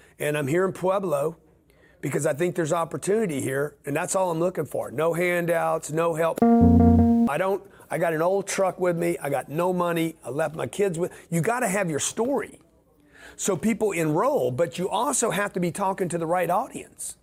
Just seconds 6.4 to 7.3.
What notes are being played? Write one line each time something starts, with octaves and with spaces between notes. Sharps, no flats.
A#3
F2
A#3
A#3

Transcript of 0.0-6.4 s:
And I'm here in Pueblo because I think there's opportunity here. And that's all I'm looking for. No handouts, no help.